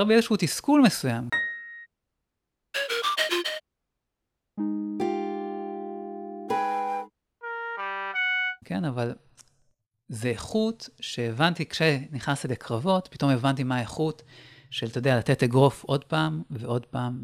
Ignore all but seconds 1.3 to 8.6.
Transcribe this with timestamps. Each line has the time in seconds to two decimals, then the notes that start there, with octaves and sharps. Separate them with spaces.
1.32 A#6
2.75 C#5
2.89 A#4
3.03 D6
3.18 D#5
3.30 F4
3.45 D#5
4.57 G#3 D#4
5.00 F4 G4
6.50 G#4 B4 G5
7.43 A#4
7.77 G3
8.14 F#5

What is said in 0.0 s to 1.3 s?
בי איזשהו תסכול מסוים,